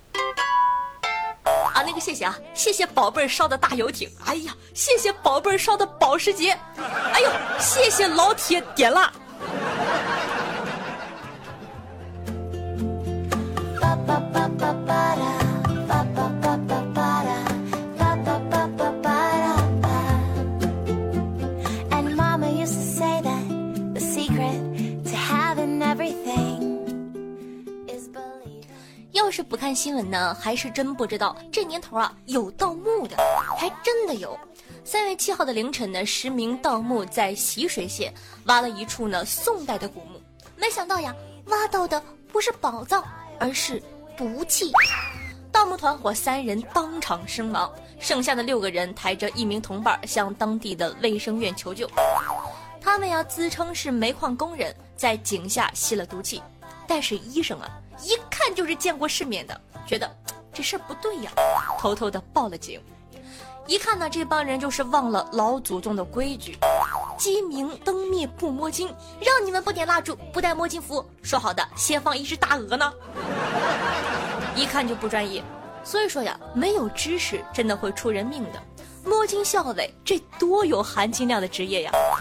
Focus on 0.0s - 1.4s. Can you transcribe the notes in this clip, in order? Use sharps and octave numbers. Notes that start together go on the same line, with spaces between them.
G4 C5
C#5 B5 F#6
A4 F5 G5 A5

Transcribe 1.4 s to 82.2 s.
啊，那个谢谢啊，谢谢宝贝儿烧的大游艇，哎呀，谢谢宝贝儿烧的保时捷，哎呦，谢谢老铁点蜡。要们呢，还是真不知道这年头啊有盗墓的，还真的有。三月七号的凌晨呢，十名盗墓在习水县挖了一处呢宋代的古墓，没想到呀，挖到的不是宝藏，而是毒气。盗墓团伙三人当场身亡，剩下的六个人抬着一名同伴向当地的卫生院求救。他们呀自称是煤矿工人，在井下吸了毒气，但是医生啊。一看就是见过世面的，觉得这事儿不对呀，偷偷的报了警。一看呢，这帮人就是忘了老祖宗的规矩，鸡鸣灯灭不摸金，让你们不点蜡烛，不带摸金符，说好的先放一只大鹅呢？一看就不专业。所以说呀，没有知识真的会出人命的。摸金校尉这多有含金量的职业呀！